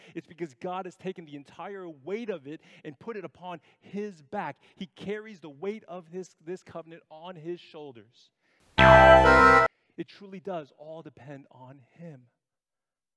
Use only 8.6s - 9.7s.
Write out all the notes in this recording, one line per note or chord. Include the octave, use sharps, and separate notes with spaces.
C2 E5 G5 A5 B5
C4 A#4 B4 E5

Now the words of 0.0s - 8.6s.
It's because God has taken the entire weight of it and put it upon his back. He carries the weight of his, this covenant on his shoulders.